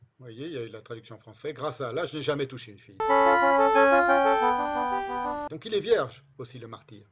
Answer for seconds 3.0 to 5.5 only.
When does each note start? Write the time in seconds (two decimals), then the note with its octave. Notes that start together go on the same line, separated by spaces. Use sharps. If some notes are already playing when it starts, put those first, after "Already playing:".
Already playing: A4
3.09 C#4 B5
3.26 F4
3.42 C#4
3.59 A4
3.75 C#4 G#5
3.92 F4
4.08 C#4 G5
4.25 A4
4.41 B3
4.58 D4
4.75 B3
4.91 G4
5.08 B3
5.24 D4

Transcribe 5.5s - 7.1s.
Donc il est vierge aussi, le martyr.